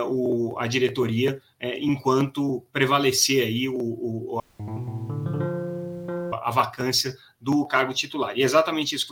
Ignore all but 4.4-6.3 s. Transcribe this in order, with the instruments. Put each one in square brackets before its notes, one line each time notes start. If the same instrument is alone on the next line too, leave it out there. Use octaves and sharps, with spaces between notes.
[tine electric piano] G#2
A2
B2
A2
D3
F3
D3
F3
F3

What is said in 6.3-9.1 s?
a vacância do cargo titular. E é exatamente isso que